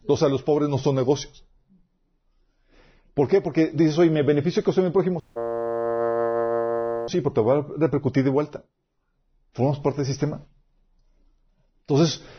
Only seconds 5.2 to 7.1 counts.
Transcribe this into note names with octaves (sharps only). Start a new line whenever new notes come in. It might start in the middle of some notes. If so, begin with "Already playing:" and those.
A#2